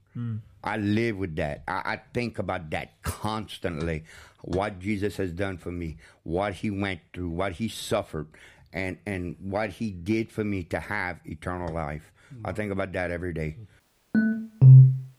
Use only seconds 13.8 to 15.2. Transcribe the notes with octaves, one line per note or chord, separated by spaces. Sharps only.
A3
C3